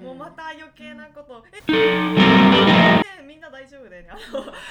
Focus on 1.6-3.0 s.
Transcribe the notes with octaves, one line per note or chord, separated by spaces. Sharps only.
D#4 A4
F#3 G3 A#3 C4 A4 A#4
G4 B4
F3 G3 A3 A#3 D#4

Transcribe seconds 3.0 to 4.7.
えー、みんな大丈夫だよね。あの